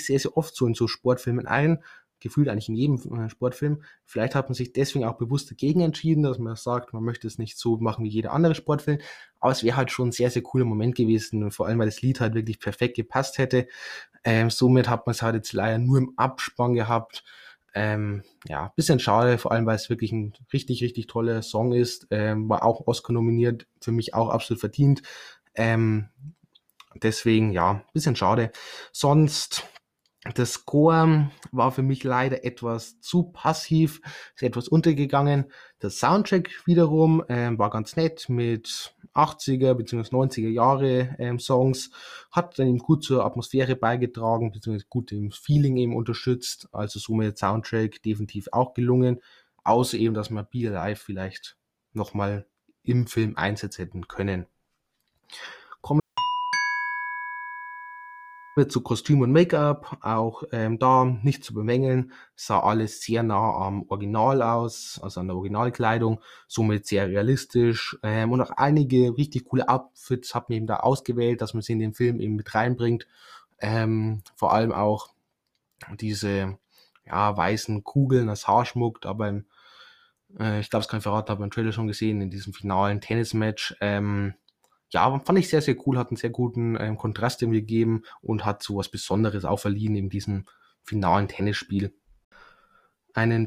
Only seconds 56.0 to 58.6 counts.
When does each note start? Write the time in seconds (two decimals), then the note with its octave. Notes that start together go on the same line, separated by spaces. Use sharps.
56.18 B5
56.53 G#6 C#7